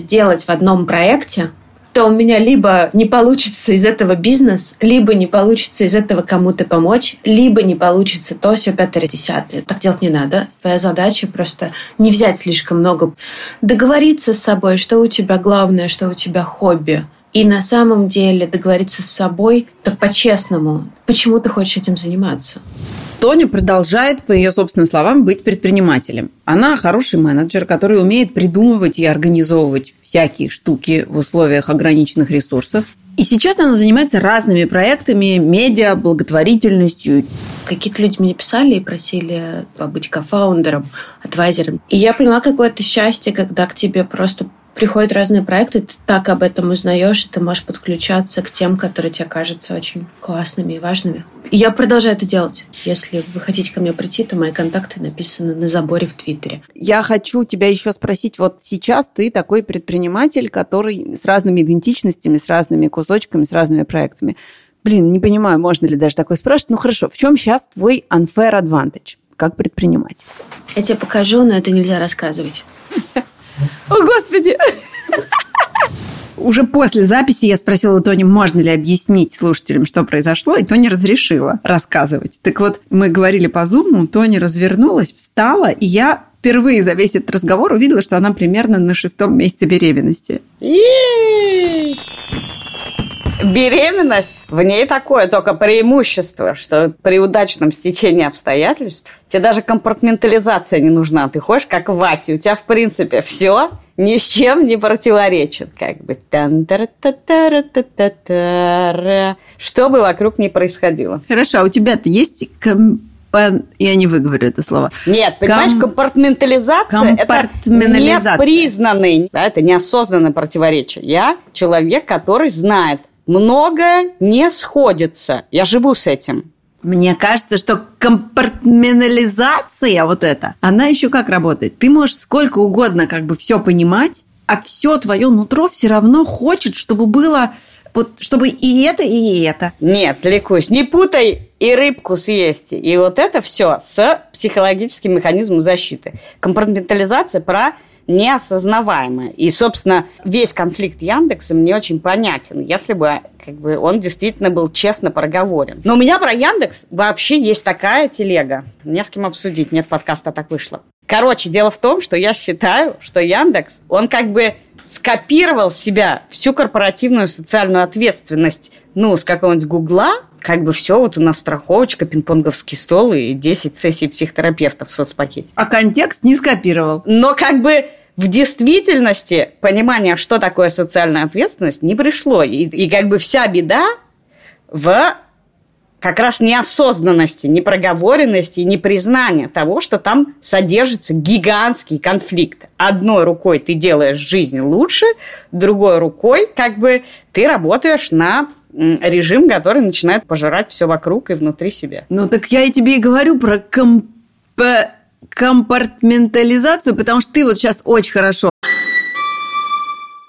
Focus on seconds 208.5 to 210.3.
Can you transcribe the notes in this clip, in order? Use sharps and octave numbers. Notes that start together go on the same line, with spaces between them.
B6
D6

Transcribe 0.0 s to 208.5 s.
сделать в одном проекте, то у меня либо не получится из этого бизнес, либо не получится из этого кому-то помочь, либо не получится то, все пятое, десятое. Так делать не надо. Твоя задача просто не взять слишком много. Договориться с собой, что у тебя главное, что у тебя хобби– и на самом деле договориться с собой, так по-честному, почему ты хочешь этим заниматься. Тоня продолжает, по ее собственным словам, быть предпринимателем. Она хороший менеджер, который умеет придумывать и организовывать всякие штуки в условиях ограниченных ресурсов. И сейчас она занимается разными проектами, медиа, благотворительностью. Какие-то люди мне писали и просили побыть кофаундером, адвайзером. И я поняла какое-то счастье, когда к тебе просто приходят разные проекты, ты так об этом узнаешь, и ты можешь подключаться к тем, которые тебе кажутся очень классными и важными. И я продолжаю это делать. Если вы хотите ко мне прийти, то мои контакты написаны на заборе в Твиттере. Я хочу тебя еще спросить, вот сейчас ты такой предприниматель, который с разными идентичностями, с разными кусочками, с разными проектами. Блин, не понимаю, можно ли даже такое спрашивать. Ну хорошо, в чем сейчас твой unfair advantage как предприниматель? Я тебе покажу, но это нельзя рассказывать. О, Господи! Уже после записи я спросила у Тони, можно ли объяснить слушателям, что произошло, и Тони разрешила рассказывать. Так вот, мы говорили по зуму, Тони развернулась, встала, и я впервые за весь этот разговор увидела, что она примерно на шестом месяце беременности беременность, в ней такое только преимущество, что при удачном стечении обстоятельств тебе даже компартментализация не нужна. Ты ходишь как вати, у тебя, в принципе, все ни с чем не противоречит. Как бы. Что бы вокруг ни происходило. Хорошо, а у тебя-то есть я не выговорю это слово. Нет, понимаешь, Ком... компартментализация, компартментализация. это непризнанный, да, это неосознанное противоречие. Я человек, который знает, многое не сходится. Я живу с этим. Мне кажется, что компартментализация вот эта, она еще как работает. Ты можешь сколько угодно как бы все понимать, а все твое нутро все равно хочет, чтобы было вот, чтобы и это, и это. Нет, Ликусь, не путай и рыбку съесть. И вот это все с психологическим механизмом защиты. Компартментализация про неосознаваемое. И, собственно, весь конфликт Яндекса мне очень понятен, если бы как бы, он действительно был честно проговорен. Но у меня про Яндекс вообще есть такая телега. Не с кем обсудить, нет подкаста, так вышло. Короче, дело в том, что я считаю, что Яндекс, он как бы скопировал себя всю корпоративную социальную ответственность, ну, с какого-нибудь Гугла, как бы все, вот у нас страховочка, пинг-понговский стол и 10 сессий психотерапевтов в соцпакете. А контекст не скопировал. Но как бы в действительности понимание, что такое социальная ответственность, не пришло. И, и как бы вся беда в как раз неосознанности, непроговоренности непризнания того, что там содержится гигантский конфликт. Одной рукой ты делаешь жизнь лучше, другой рукой как бы ты работаешь на режим, который начинает пожирать все вокруг и внутри себя. Ну так я и тебе и говорю про комп компартментализацию, потому что ты вот сейчас очень хорошо...